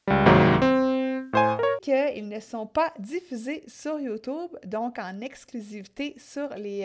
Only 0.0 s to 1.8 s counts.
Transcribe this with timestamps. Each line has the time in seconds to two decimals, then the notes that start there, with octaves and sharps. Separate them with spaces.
0.07 C#2 G3
0.26 C2 G#2 D#3 F#3 A#3
0.62 C4
1.33 A2 C5 G#5
1.59 A#4 C#5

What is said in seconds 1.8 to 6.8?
qu'ils ne sont pas diffusés sur YouTube, donc en exclusivité sur les